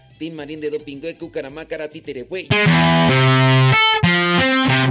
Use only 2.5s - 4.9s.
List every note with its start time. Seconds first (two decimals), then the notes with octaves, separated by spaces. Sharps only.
2.51 G#3
2.66 E2
3.09 C3
3.72 A4
4.04 F3
4.38 C4
4.69 C3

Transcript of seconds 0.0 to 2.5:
Tin Marín de Dopingüe, Cucaramácara, Títere fue.